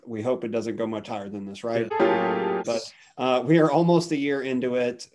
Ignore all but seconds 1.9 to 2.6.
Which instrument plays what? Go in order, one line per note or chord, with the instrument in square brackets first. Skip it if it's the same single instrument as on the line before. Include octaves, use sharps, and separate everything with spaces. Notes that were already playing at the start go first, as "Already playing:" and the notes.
Already playing: [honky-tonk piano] G#4 A4
[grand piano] A2 F#3 A#3 C#4 F4 [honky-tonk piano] G4